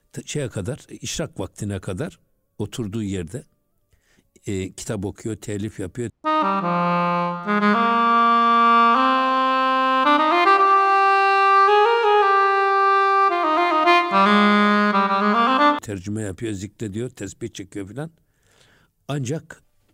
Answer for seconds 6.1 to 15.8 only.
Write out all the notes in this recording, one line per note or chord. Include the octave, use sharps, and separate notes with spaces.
D#4
G3
F3
G#3
G#3
A#3
C4
D4
D#4
F4
G4
G4
G#4
A#4
G#4
G4
F4
D#4
F4
D#4
F4
G3
G#3
G3
G3
G#3
A#3
C4
D4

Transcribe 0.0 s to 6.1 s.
şeye kadar, işrak vaktine kadar oturduğu yerde e, kitap okuyor, telif yapıyor,